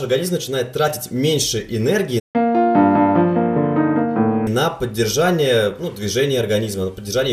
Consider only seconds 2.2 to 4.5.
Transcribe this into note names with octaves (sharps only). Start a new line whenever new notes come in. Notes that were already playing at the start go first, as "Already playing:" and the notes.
A#3
F4
G2
G2
F3
A#3
D3
D#4
A#3
A2